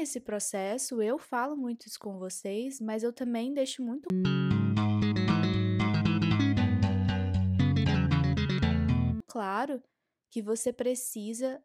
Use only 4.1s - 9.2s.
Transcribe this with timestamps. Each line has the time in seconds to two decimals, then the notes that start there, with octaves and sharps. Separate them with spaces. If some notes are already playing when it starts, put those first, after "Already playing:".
Already playing: F#3
4.25 C#3
4.50 G#2
4.76 G#2
5.01 G#2 G#3
5.16 F#3
5.27 G#2 E3
5.43 F#3
5.53 G#2
5.79 G#2
5.94 D#3
6.05 G#2 E3
6.22 E3
6.31 G#2
6.39 C#4
6.57 F#2 B3
6.82 F#2
7.08 F#2
7.34 F#2
7.59 C#3 B3
7.76 A3
7.86 E2 G#3
7.94 F#3
8.11 C#3 E3
8.23 F#3
8.37 C#3 G#3
8.49 F#3
8.62 E2 A3
8.88 B2